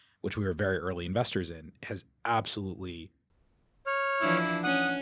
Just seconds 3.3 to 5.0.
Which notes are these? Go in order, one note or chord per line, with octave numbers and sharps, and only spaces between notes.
C#5 F6
E3 F3 D4 E4
C#4 F#5 D#6 F#6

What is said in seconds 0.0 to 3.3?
which we were very early investors in, has absolutely